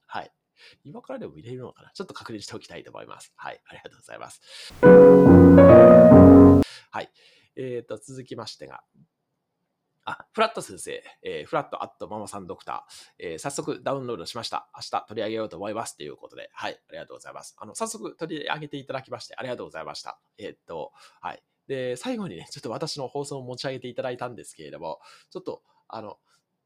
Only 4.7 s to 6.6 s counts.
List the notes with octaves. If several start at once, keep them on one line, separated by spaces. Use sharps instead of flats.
C#3 F#3 B3 B4
F#2 F3 B3
C#5
A#2 F3 B3 D#5
F#2 C#3 F#3 B3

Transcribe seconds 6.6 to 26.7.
はい。えっ、ー、と、続きましてが、あ、フラット先生、えー、フラットアットママさんドクター、えー、早速ダウンロードしました。明日取り上げようと思います。ということで、はい、ありがとうございます。あの、早速取り上げていただきまして、ありがとうございました。えー、っと、はい。で、最後にね、ちょっと私の放送を持ち上げていただいたんですけれども、ちょっと、あの、